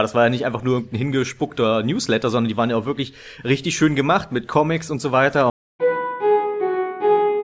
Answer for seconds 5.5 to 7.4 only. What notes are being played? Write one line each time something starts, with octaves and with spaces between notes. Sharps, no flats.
B4
G#4
F#4
G#4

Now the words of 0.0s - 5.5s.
Das war ja nicht einfach nur ein hingespuckter Newsletter, sondern die waren ja auch wirklich richtig schön gemacht mit Comics und so weiter.